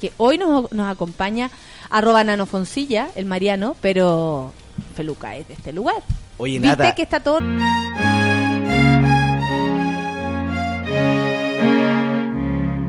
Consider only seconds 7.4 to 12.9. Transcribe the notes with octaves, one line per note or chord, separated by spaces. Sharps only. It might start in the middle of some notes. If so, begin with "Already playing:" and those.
Already playing: F2 F3 A#3
A#5
G#2 G#3 C#4 G#5
C#2 C#3 A#3 F5
G#5
F2 F3 G#3 C#4 A#5
G#5
F2 F3 A#3 C#4
F5
C#3 G#3 C#4 D#5
C#3 A#3 C#4
C#2 C#3 F3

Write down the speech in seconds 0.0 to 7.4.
que hoy nos, nos acompaña arroba nanofoncilla, el Mariano, pero Feluca es de este lugar. Oye, ¿Viste Nata, que está todo